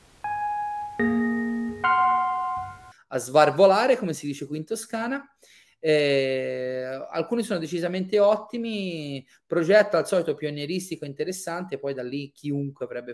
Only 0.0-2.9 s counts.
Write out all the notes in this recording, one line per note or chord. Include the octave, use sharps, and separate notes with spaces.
G#5
A#3 G#4 A#6
F#5 C6 F6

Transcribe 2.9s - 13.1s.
a svarvolare, come si dice qui in Toscana. Eh, alcuni sono decisamente ottimi, progetto al solito pionieristico interessante, poi da lì chiunque avrebbe